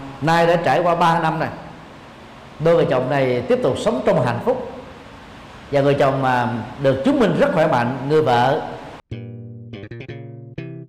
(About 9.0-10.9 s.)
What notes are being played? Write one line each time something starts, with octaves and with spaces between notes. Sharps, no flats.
G2 A#2
G2
G#2
A#2
C3
A#2 C#3
C3 E3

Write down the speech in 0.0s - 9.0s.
nay đã trải qua 3 năm này đôi vợ chồng này tiếp tục sống trong hạnh phúc. Và người chồng mà được chứng minh rất khỏe mạnh, người vợ